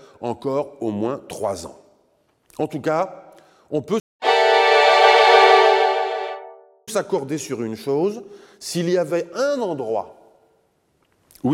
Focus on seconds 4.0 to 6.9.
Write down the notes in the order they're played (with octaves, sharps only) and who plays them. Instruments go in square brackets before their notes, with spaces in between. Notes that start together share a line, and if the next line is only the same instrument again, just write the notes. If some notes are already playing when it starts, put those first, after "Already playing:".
[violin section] G4 A4 A#4 D5 E5 F#5